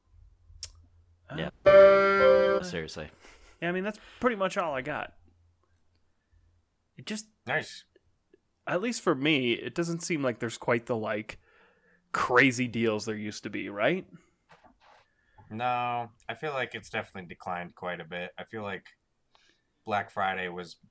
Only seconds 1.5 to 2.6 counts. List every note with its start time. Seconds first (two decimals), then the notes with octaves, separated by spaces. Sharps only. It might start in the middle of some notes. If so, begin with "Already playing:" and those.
1.66 G3 D5
2.20 C5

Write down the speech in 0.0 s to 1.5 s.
Yeah,